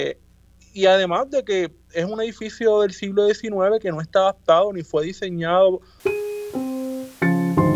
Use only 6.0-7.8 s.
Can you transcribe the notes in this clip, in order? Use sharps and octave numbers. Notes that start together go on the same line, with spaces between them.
G#4 D#7
C4 C5
C#3 F3 A6 C#7
D2 G#2 D#3 F3 C5 C6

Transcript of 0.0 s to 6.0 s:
y además de que es un edificio del siglo XIX que no está adaptado ni fue diseñado